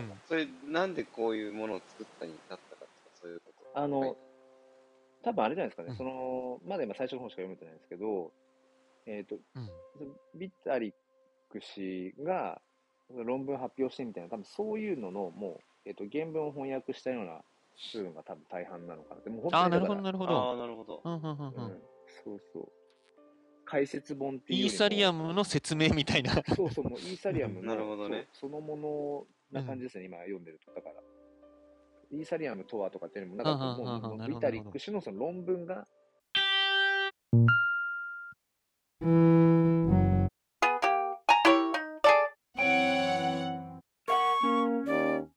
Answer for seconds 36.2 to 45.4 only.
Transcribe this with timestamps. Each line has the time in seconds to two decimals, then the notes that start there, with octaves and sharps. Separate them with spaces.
36.37 G4
37.33 A#2
37.48 F6
39.04 E3
39.85 F#1 F#3
40.62 B3 G#4
40.82 A#3 G4
41.29 G#5 A#5
41.45 E4 G4 A#4 C#5
41.74 D#4
42.04 G#4 A4 D5
42.59 F#2 E3 C4 C#5 F#5 G5
44.08 A#4 F5 F#5 C#6
44.43 A#3 C#4
44.86 D#2 D5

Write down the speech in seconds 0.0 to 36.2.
うんそれ、なんでこういうものを作ったに至ったかとか、そういうこと？あのはい多分あれじゃないですかね、うんその、まだ今最初の本しか読めてないんですけど、えっ、と、うんビタリック氏が論文発表してみたいな、多分そういうのの、もう、えっ、と、原文を翻訳したような部分が多分大半なのかな。でも本ああ、なるほど、なるほあど。あ、なるほど。うんうんうんううんん、そうそう。解説本っていうイーサリアムの説明みたいな。そうそう、もうイーサリアムのなるほどねそのものな感じですね、今読んでると。だから、イーサリアムとはとかっていうのも、なんかもうもうビタリック氏のその論文が